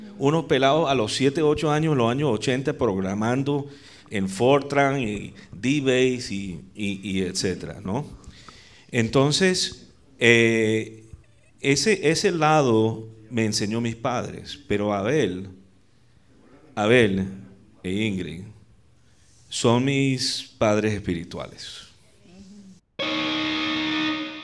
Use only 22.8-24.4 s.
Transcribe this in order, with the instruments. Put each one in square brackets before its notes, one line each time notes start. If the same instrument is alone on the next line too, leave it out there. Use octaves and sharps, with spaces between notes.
[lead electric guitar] D#4 C#5